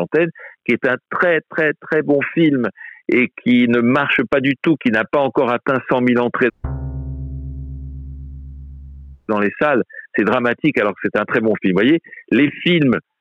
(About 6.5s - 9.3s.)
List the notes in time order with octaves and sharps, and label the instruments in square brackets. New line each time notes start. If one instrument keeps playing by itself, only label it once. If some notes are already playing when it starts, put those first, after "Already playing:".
[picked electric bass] C#2 C3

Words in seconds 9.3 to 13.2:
dans les salles. C'est dramatique alors que c'est un très bon film. Vous voyez, les films